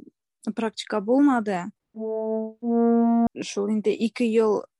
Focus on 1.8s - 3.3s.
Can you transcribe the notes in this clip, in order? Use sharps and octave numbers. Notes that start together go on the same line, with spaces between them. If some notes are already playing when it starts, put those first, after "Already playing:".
A3
A#3